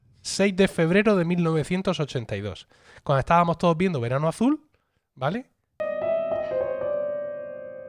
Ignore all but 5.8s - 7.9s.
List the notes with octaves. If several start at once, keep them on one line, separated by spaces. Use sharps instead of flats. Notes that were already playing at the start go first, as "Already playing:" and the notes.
Already playing: D5 D#5
E5
D#5
C5
C#5
D5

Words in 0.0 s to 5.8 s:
6 de febrero de 1982, cuando estábamos todos viendo Verano Azul, ¿vale?